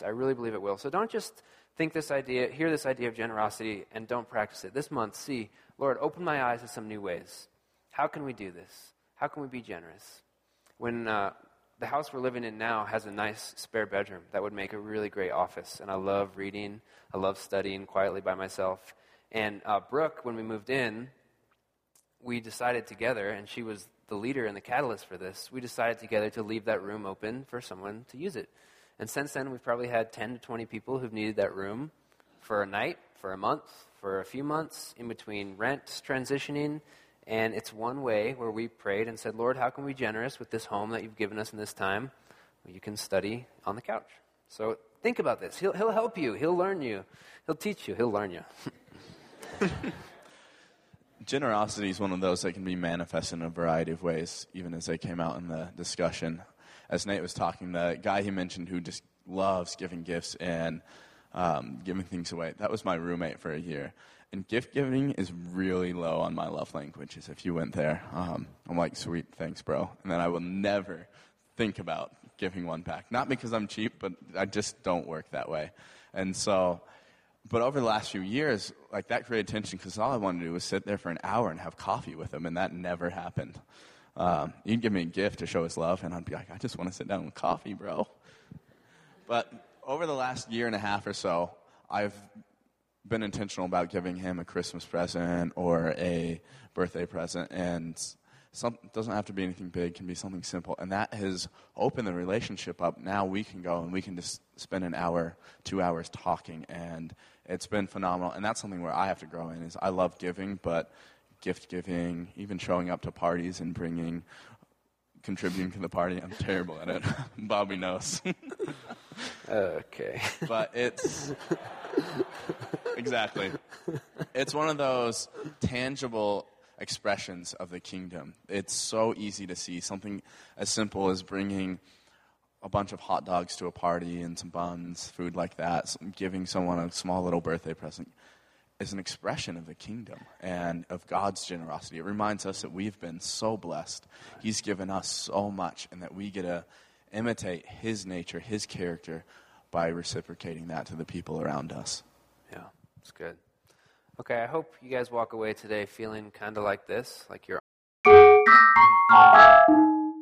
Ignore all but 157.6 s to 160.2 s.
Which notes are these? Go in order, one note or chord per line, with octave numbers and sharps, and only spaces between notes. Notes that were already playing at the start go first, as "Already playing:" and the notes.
G#4 F#5 D6 C#7 D7
D6 E6 G6 A#6 B6
A#5 C#6 C7
F#5 G5 A5 A#5 C#6 F6
E5 F5 G#5 D6 E6 G#6
D#4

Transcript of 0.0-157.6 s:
I really believe it will. So don't just think this idea, hear this idea of generosity, and don't practice it. This month, see, Lord, open my eyes to some new ways. How can we do this? How can we be generous? When uh, the house we're living in now has a nice spare bedroom that would make a really great office, and I love reading, I love studying quietly by myself. And uh, Brooke, when we moved in, we decided together, and she was the leader and the catalyst for this, we decided together to leave that room open for someone to use it. And since then, we've probably had 10 to 20 people who've needed that room for a night, for a month, for a few months, in between rent transitioning and it's one way where we prayed and said, Lord, how can we be generous with this home that you've given us in this time? Well, you can study on the couch. So think about this. He'll, he'll help you. He'll learn you. He'll teach you. He'll learn you. Generosity is one of those that can be manifested in a variety of ways, even as they came out in the discussion. As Nate was talking, the guy he mentioned who just loves giving gifts and um, giving things away, that was my roommate for a year. And gift giving is really low on my love languages if you went there. Um, I'm like, sweet, thanks, bro. And then I will never think about giving one back. Not because I'm cheap, but I just don't work that way. And so, but over the last few years, like that created tension because all I wanted to do was sit there for an hour and have coffee with him, and that never happened. Um, he'd give me a gift to show his love, and I'd be like, I just want to sit down with coffee, bro. But over the last year and a half or so, I've been intentional about giving him a Christmas present or a birthday present, and some doesn't have to be anything big; can be something simple, and that has opened the relationship up. Now we can go and we can just spend an hour, two hours talking, and it's been phenomenal. And that's something where I have to grow in. Is I love giving, but gift giving, even showing up to parties and bringing contributing to the party. I'm terrible at it. Bobby knows. okay. But it's exactly. It's one of those tangible expressions of the kingdom. It's so easy to see something as simple as bringing a bunch of hot dogs to a party and some buns, food like that, giving someone a small little birthday present. is an expression of the kingdom and of God's generosity. It reminds us that we've been so blessed. He's given us so much, and that we get to imitate His nature, His character, by reciprocating that to the people around us. It's good. Okay, I hope you guys walk away today feeling kind of like this, like you're